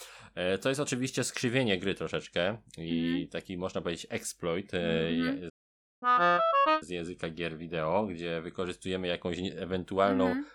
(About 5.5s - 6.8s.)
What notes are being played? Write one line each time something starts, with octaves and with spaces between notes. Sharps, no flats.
B3
F3
E5
C#5
D#4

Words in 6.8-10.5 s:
z języka gier wideo, gdzie wykorzystujemy jakąś nie- ewentualną, Mhm.